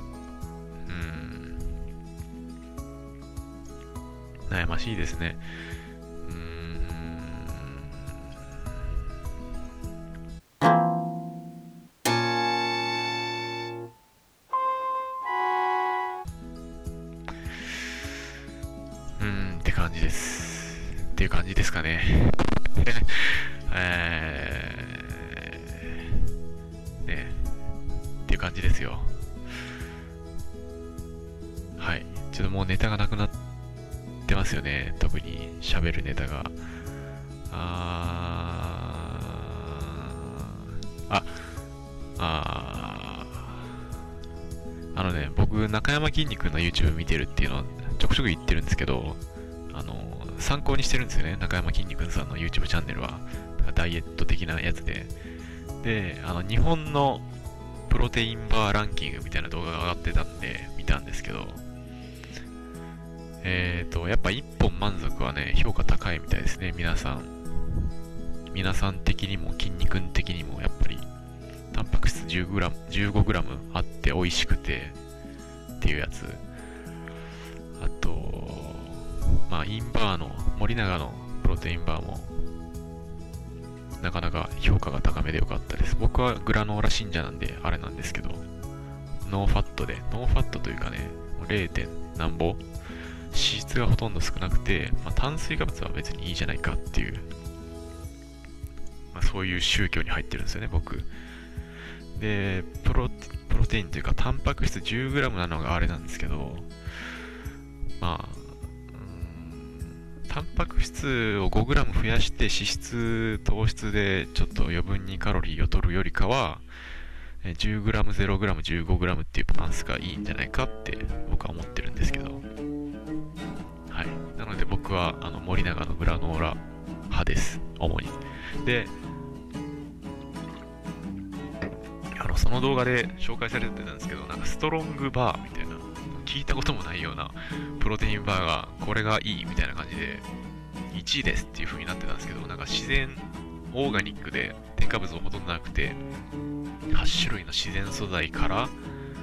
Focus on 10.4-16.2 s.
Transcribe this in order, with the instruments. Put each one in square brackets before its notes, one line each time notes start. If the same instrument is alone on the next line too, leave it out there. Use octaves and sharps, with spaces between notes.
[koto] E3 F3 A#3 C4
[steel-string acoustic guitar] A#2 C#4 G#5 [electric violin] A5 C#7
[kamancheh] C5 [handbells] C6
[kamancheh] F#4 G#5 [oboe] B5